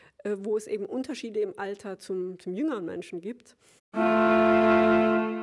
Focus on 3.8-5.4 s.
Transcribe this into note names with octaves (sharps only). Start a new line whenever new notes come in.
A3 F4